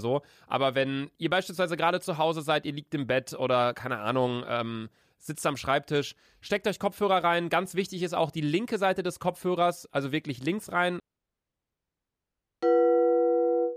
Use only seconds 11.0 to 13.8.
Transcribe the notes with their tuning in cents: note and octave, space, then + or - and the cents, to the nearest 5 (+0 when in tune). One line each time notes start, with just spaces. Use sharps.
F4 -40 B4 -25 F#5 +0